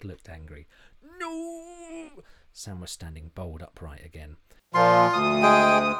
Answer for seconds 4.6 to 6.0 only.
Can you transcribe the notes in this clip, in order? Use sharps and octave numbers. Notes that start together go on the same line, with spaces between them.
A#2 F3 F4 C6
D2 D#6
G#3 G#4 G5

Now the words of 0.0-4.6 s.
looked angry. No! Sam was standing bolt upright again.